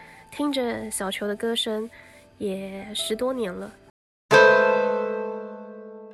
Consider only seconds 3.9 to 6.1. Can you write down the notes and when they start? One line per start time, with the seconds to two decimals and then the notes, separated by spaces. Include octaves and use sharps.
4.31 G#3 A3 A4 B4 C5